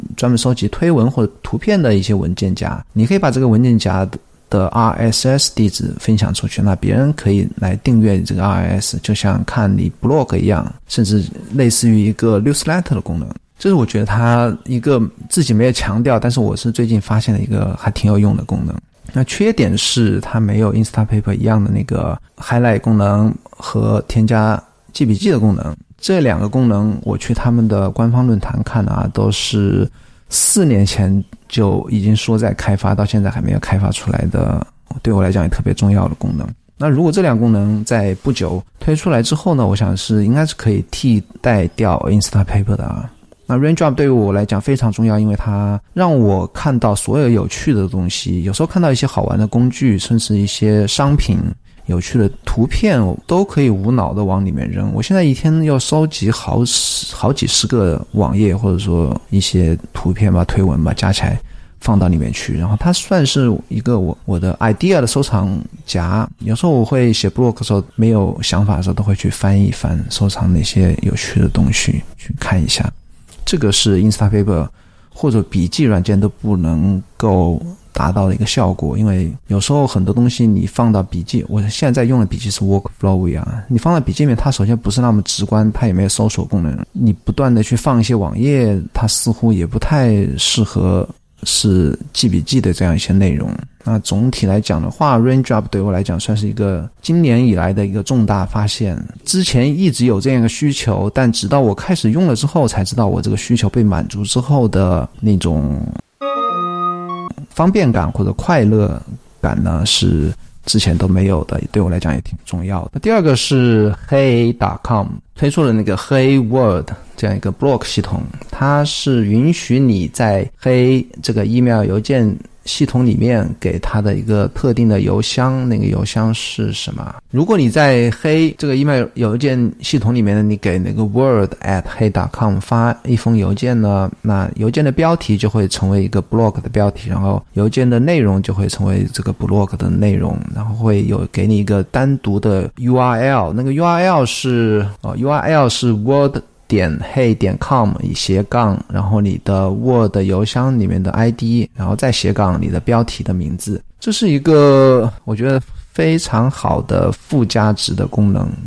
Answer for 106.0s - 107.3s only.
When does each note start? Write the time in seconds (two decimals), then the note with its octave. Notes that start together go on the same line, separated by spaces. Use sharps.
106.21 C#4 D#6
106.35 A#3 D#6
106.49 F3
107.09 C#6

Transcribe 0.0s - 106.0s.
专门收集推文或者图片的一些文件夹，你可以把这个文件夹 的 RSS 地址分享出去，那别人可以来订阅你这个 RSS，就像看你 blog 一样，甚至 类似于一个 newsletter 的功能。这是我觉得它一个自己没有强调，但是我是最近发现的一个还挺有用的功能。那缺点是它没有 Instapaper 一样的那个 highlight 功能和添加 记笔记的功能。这两个功能我去他们的官方论坛看啊，都是四年前就已经说在开发，到现在还没有开发出来的。对我来讲也特别重要的功能。那如果这两个功能在不久推出来之后呢，我想是应该是可以替代掉 Instapaper 的啊。那 Raindrop 对于我来讲非常重要，因为它让我看到所有有趣的东西。有时候看到一些好玩的工具，甚至一些商品、有趣的图片，我都可以无脑的往里面扔。我现在一天要收集好十、好几十个网页，或者说一些图片吧、推文吧，加起来放到里面去。然后它算是一个我我的 idea 的收藏夹。有时候我会写 blog 的时候，没有想法的时候，都会去翻一翻，收藏那些有趣的东西，去看一下。这个是 Instapaper 或者笔记软件都不能够 达到的一个效果，因为有时候很多东西你放到笔记，我现在用的笔记是 Workflowy 啊，你放到笔记里面，它首先不是那么直观，它也没有搜索功能，你不断的去放一些网页，它似乎也不太适合。是记笔记的这样一些内容。那总体来讲的话，Raindrop 对我来讲算是一个今年以来的一个重大发现。之前一直有这样一个需求，但直到我开始用了之后，才知道我这个需求被满足之后的那种